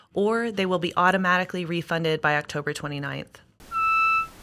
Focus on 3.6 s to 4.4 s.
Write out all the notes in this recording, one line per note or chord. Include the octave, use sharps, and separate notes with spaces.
E6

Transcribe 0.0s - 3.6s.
or they will be automatically refunded by October 29th.